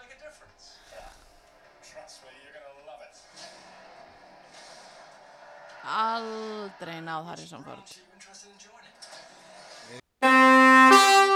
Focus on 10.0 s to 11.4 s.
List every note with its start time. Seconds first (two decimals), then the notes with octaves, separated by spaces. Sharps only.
10.23 C4
10.91 G4